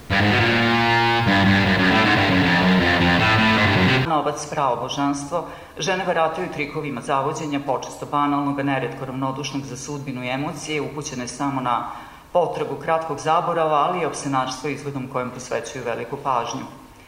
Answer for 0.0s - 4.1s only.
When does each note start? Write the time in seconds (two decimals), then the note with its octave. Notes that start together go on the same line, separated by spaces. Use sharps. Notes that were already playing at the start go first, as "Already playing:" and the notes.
0.12 G2
0.21 G#2
0.31 B2
0.40 A#2
1.27 G2
1.45 G2
1.65 F#2
1.78 F#2
1.90 A2
2.04 G#2
2.16 G2
2.30 F#2
2.43 F2
2.62 F#2
2.80 F2
3.00 F2
3.19 A2
3.38 A2
3.57 G#2
3.67 G2
3.77 F#2
3.87 C3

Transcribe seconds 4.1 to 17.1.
novac pravo božanstvo, žene varataju trikovima zavođenja, počesto banalnog, a neredko ravnodušnog za sudbinu i emocije, upućene samo na potrebu kratkog zaborava, ali i opsenarstvo izgledom kojem posvećuju veliku pažnju.